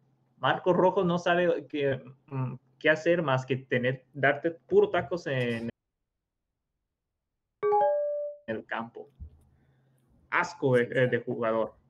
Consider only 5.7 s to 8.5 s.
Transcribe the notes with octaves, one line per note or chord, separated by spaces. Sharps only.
G#4
G#5
D5